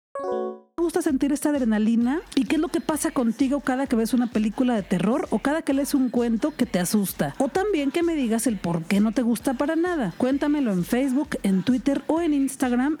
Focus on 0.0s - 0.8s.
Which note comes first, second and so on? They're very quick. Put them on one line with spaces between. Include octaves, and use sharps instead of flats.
C#5 C#4 F#4 B4 A3